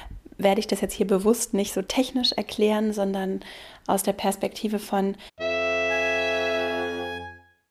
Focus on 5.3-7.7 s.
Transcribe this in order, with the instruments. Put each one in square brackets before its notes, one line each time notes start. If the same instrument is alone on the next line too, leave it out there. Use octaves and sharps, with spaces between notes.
[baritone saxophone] F2 [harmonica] E5
[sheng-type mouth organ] G#5